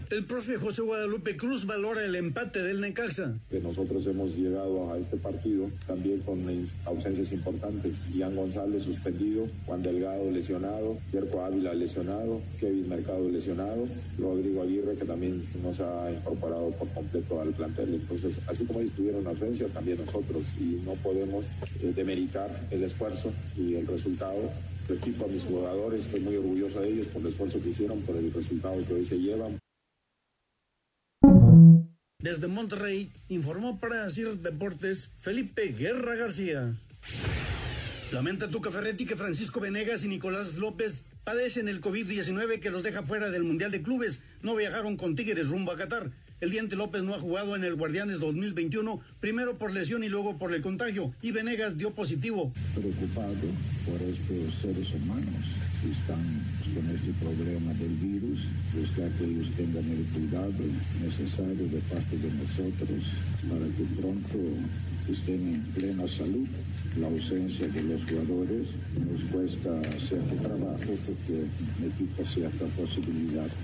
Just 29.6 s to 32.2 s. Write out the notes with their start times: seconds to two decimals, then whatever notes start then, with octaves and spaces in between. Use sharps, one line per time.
31.24 C#4
31.30 F#3
31.36 B2
31.42 A#2
31.48 E3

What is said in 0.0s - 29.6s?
El profe José Guadalupe Cruz valora el empate del Necaxa. Que nosotros hemos llegado a este partido también con ausencias importantes. Ian González suspendido, Juan Delgado lesionado, Yerko Ávila lesionado, Kevin Mercado lesionado, Rodrigo Aguirre que también nos ha incorporado por completo al plantel. Entonces, así como ellos tuvieron ausencias, también nosotros y no podemos eh, demeritar el esfuerzo y el resultado. equipo a mis jugadores, estoy muy orgulloso de ellos por el esfuerzo que hicieron, por el resultado que hoy se llevan.